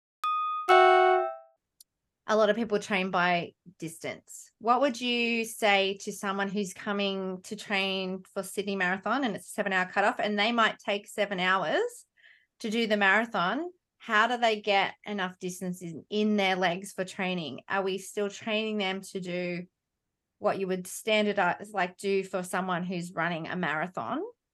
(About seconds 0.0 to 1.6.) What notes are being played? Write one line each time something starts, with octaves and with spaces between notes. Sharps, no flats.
D#6
F#4 E5 G5 E6